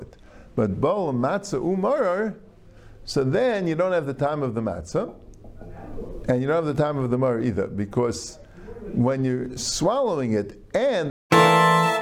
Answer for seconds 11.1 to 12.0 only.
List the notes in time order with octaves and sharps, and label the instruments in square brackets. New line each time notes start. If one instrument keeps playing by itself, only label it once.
[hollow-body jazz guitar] E3 [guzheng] A3 A#3 F5 [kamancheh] D5 C6 [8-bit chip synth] E5 A5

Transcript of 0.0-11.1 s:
it. But bola matzah umar, so then you don't have the time of the matzah, and you don't have the time of the mar either, because when you're swallowing it and